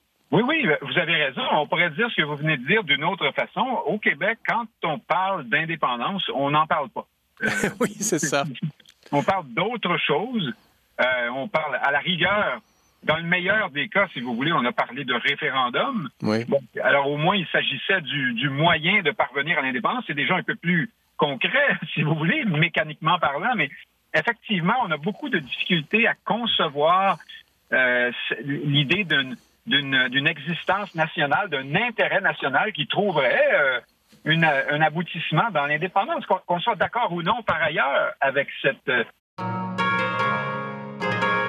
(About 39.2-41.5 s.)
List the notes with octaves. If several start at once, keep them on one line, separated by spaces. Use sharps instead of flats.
A#2 F#3
A#4 C#5
C5 D#5
C#3 G#3 A#4 C#5
A#2 F#3 G#4 C5
D#5
A#4 C#5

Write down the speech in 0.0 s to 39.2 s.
Oui, oui, vous avez raison. On pourrait dire ce que vous venez de dire d'une autre façon. Au Québec, quand on parle d'indépendance, on n'en parle pas. Euh, oui, c'est ça. On parle d'autre chose. Euh, on parle à la rigueur. Dans le meilleur des cas, si vous voulez, on a parlé de référendum. Oui. Bon, alors au moins, il s'agissait du, du, moyen de parvenir à l'indépendance. C'est déjà un peu plus concret, si vous voulez, mécaniquement parlant, mais effectivement, on a beaucoup de difficultés à concevoir euh, l'idée d'une d'une existence nationale, d'un intérêt national qui trouverait euh, une, un aboutissement dans l'indépendance. Qu'on qu soit d'accord ou non par ailleurs avec cette,